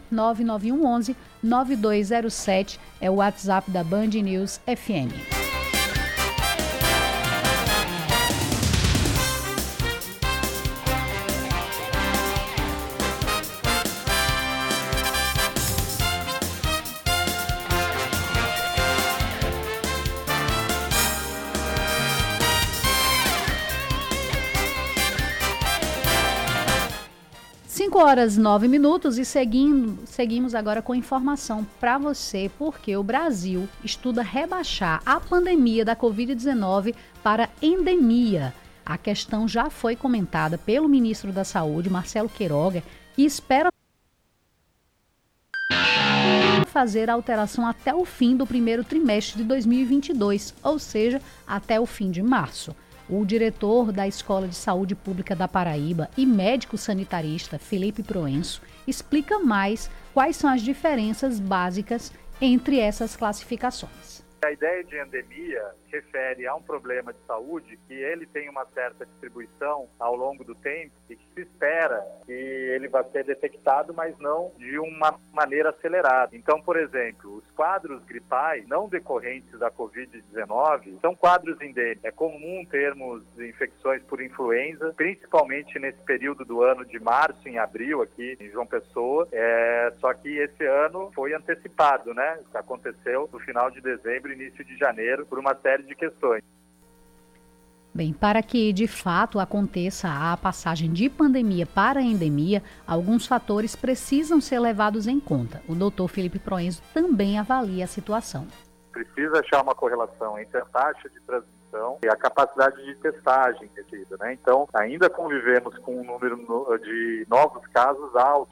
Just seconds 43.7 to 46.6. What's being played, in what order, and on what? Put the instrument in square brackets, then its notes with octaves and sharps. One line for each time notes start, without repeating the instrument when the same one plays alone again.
[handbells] G6
[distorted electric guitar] F2
B4 A5
[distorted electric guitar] C#2 [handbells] G#5 A5
[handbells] F#4 D#5
[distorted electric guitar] D#3 G#3 [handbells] D#4 G4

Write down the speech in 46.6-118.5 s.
fazer a alteração até o fim do primeiro trimestre de 2022, ou seja, até o fim de março. O diretor da Escola de Saúde Pública da Paraíba e médico sanitarista Felipe Proenço explica mais quais são as diferenças básicas entre essas classificações. A ideia de endemia refere a um problema de saúde que ele tem uma certa distribuição ao longo do tempo e que se espera que ele vá ser detectado, mas não de uma maneira acelerada. Então, por exemplo, os quadros gripais não decorrentes da Covid-19 são quadros endêmicos. É comum termos infecções por influenza, principalmente nesse período do ano de março em abril aqui em João Pessoa. É, só que esse ano foi antecipado, né? Aconteceu no final de dezembro início de janeiro por uma série de questões. Bem, para que de fato aconteça a passagem de pandemia para endemia, alguns fatores precisam ser levados em conta. O doutor Felipe Proenzo também avalia a situação. Precisa achar uma correlação entre a taxa de transmissão e a capacidade de testagem detida, né? Então, ainda convivemos com um número de novos casos alto